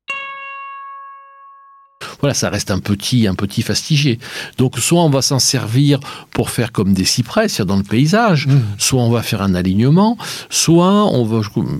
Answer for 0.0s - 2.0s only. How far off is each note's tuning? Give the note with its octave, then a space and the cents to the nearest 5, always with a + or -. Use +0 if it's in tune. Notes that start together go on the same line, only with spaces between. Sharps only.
C#5 -10